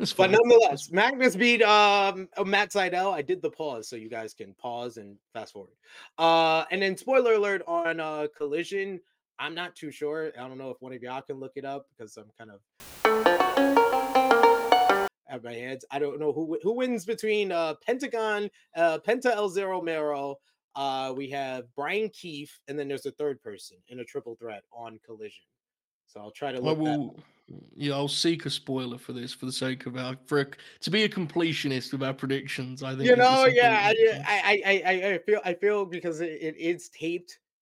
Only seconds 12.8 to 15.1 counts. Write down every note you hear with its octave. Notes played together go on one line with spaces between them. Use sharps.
A3
F3
F#4
C#4
A#4
C4
C4
A#3
A#4
F#5
G3